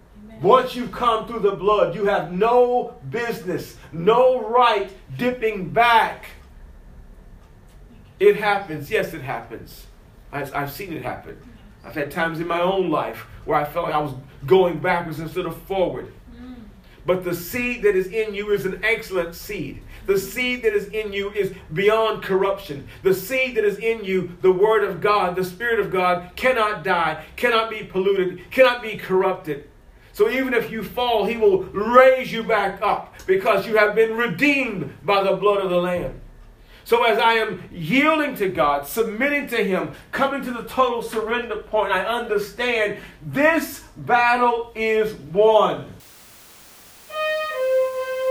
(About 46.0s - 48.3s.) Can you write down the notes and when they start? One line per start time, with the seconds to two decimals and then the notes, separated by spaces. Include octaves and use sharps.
47.10 D#5
47.55 C5
47.95 C5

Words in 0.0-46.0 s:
Once you've come through the blood, you have no business, no right dipping back. It happens. Yes, it happens. I've, I've seen it happen. I've had times in my own life where I felt like I was going backwards instead of forward. Mm. But the seed that is in you is an excellent seed. The seed that is in you is beyond corruption. The seed that is in you, the Word of God, the Spirit of God, cannot die, cannot be polluted, cannot be corrupted. So even if you fall, He will raise you back up because you have been redeemed by the blood of the Lamb. So as I am yielding to God, submitting to Him, coming to the total surrender point, I understand this battle is won.